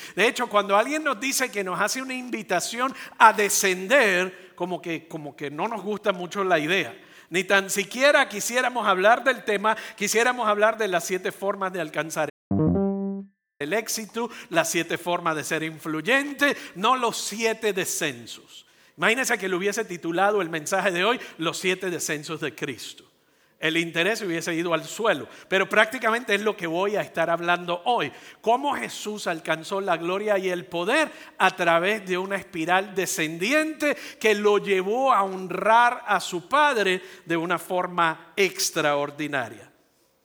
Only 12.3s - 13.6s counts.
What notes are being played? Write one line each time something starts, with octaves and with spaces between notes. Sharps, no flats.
G2
D#3
F2
G3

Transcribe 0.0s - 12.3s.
De hecho, cuando alguien nos dice que nos hace una invitación a descender, como que, como que no nos gusta mucho la idea. Ni tan siquiera quisiéramos hablar del tema, quisiéramos hablar de las siete formas de alcanzar